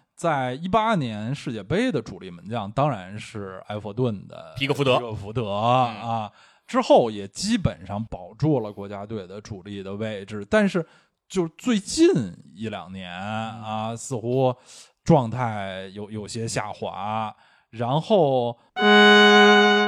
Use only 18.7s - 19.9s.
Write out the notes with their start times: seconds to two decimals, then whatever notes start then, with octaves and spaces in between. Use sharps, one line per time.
18.81 G#3 F#5